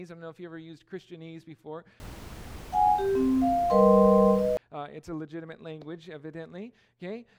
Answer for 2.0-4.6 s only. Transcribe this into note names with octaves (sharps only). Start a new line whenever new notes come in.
F#5 G#5
G4
C4
F5
G3 A#4 B4 D#5 G5 C6
B4 D#5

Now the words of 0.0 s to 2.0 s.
I don't know if you ever used Christianese before.